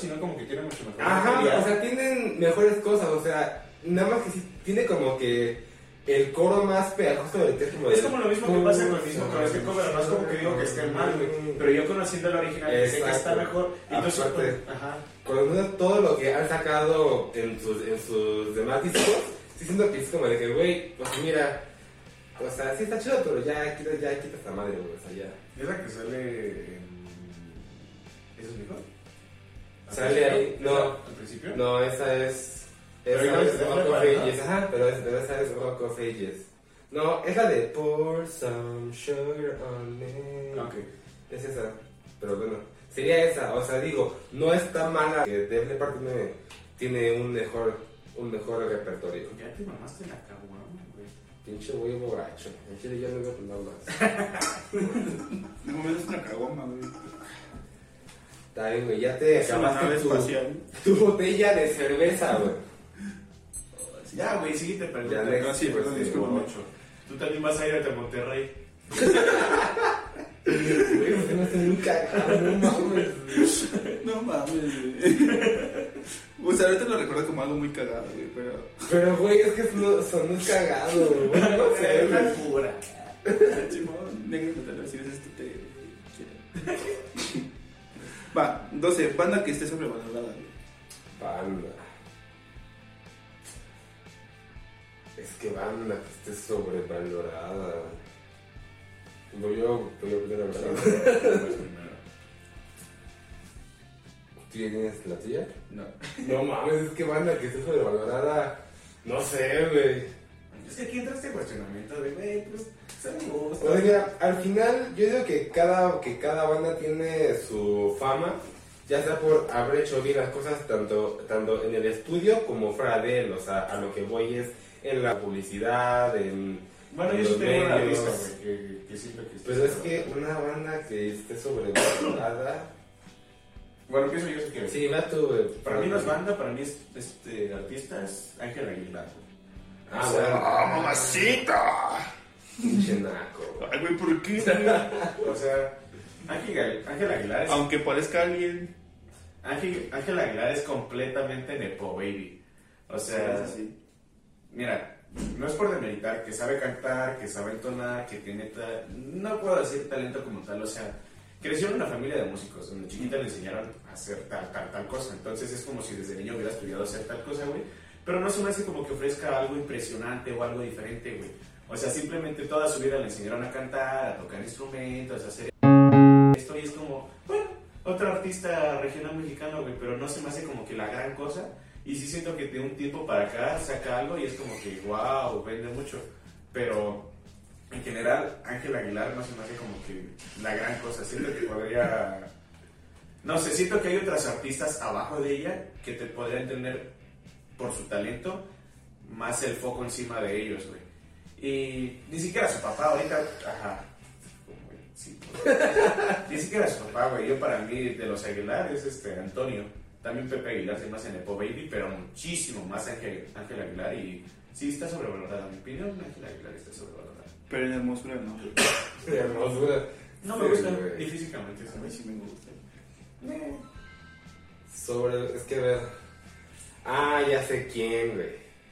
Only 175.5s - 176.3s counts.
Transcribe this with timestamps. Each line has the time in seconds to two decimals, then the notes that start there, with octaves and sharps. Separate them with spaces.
175.63 C#3
175.92 C#3